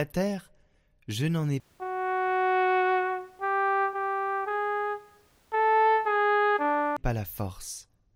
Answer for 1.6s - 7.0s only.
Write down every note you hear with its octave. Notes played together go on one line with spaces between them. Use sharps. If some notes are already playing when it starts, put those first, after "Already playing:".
F#4
G4
G4
G#4
A4
G#4
D4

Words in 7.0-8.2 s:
pas la force.